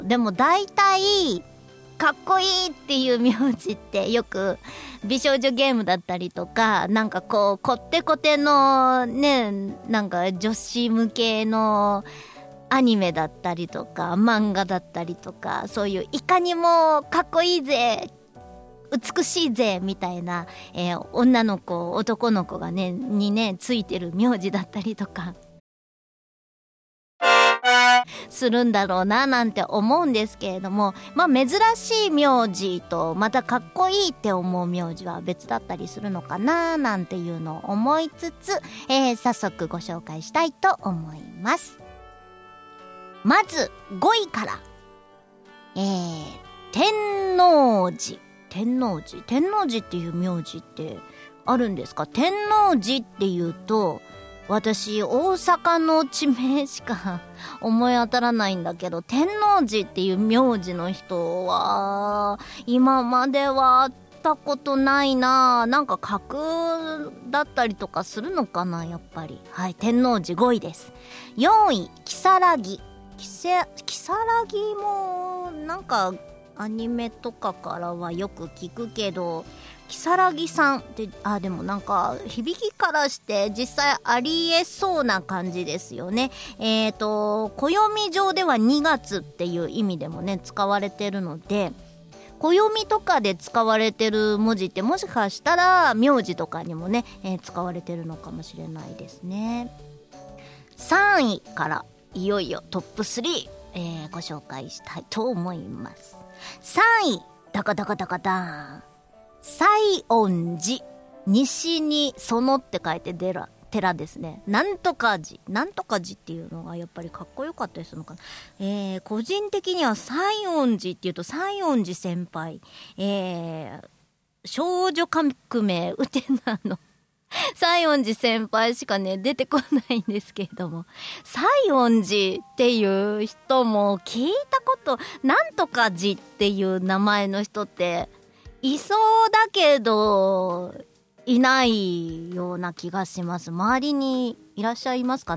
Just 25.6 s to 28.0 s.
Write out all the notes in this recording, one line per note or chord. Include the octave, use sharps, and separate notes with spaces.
A#3 D4 G4 A#4 C5 F5
B3 F#5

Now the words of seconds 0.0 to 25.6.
でも大体、かっこいいっていう名字ってよく美少女ゲームだったりとか、なんかこう、こってこてのね、なんか女子向けのアニメだったりとか、漫画だったりとか、そういういかにもかっこいいぜ、美しいぜ、みたいな、えー女の子、男の子がね、にね、ついてる名字だったりとか、